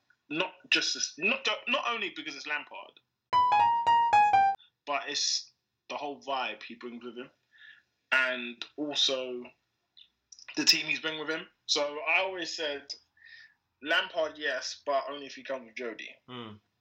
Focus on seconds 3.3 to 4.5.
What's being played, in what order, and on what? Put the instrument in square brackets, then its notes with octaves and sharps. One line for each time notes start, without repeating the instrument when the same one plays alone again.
[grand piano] B5
G#5
A#5
A#5
G#5
G5